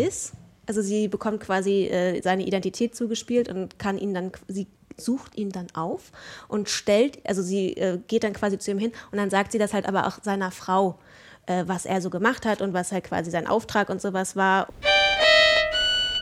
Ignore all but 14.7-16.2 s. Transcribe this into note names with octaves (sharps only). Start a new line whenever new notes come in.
D5 G5
D#5 E5
F#6